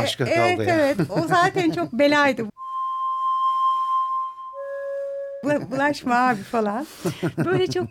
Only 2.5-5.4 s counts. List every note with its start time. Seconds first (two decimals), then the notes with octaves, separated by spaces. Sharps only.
2.57 C6
4.54 C#5